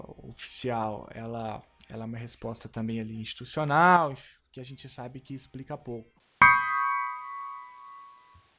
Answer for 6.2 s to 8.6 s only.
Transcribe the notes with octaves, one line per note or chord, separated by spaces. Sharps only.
B5 C#6 D#6 G6 C7 C#7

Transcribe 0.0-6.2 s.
oficial ela, ela é uma resposta também ali institucional, que a gente sabe que explica pouco.